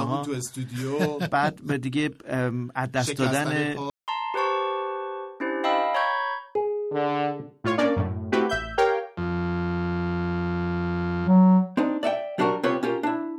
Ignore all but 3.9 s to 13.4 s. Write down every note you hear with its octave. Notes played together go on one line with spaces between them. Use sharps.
A5 A#5 C6
G4 B4 C5 A5 C#6
C#4 D4 E4 G4 C5
D#5 F5 G5 A5 B5 E6
C#5 A#5 B5 C#6 G6 G#6
G#4
D3
A2 F4 C#5
A#3 C#4 D4 A#4 D5
F#2 A2
A3 C4 E4 F#4 G4 B4
A1 E5 G6
G4 A#4 C#5 F5 G5
F2
F#3
C4 D4 D#4
D5 E5 F#5 G5
F#3 G3 D4 D#4 F#4 A#4
C2 C4 F4 G4 B4 C#5
C#4 F4 G4 A#4
D4 E4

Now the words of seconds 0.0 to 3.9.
ها تو استودیو بعد به دیگه از دست دادن.